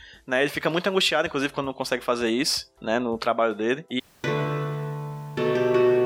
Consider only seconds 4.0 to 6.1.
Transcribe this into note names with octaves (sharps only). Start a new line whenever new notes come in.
D3 A3 B4
B2 F#3 A3 A4
G4
F#4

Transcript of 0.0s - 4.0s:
né? Ele fica muito angustiado, inclusive, quando não consegue fazer isso, né, no trabalho dele, e